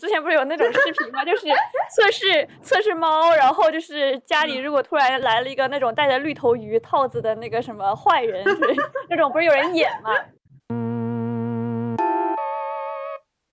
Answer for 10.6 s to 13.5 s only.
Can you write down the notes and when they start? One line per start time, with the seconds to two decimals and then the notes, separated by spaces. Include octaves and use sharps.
10.70 A#2 A#3
11.99 E4 F4 G4 A5
12.37 C#5 D#5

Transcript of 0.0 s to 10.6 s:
之前不是有那种视频吗？就是测试 测试猫，然后就是家里如果突然来了一个那种戴着绿头鱼套子的那个什么坏人，就是那种不是有人演嘛？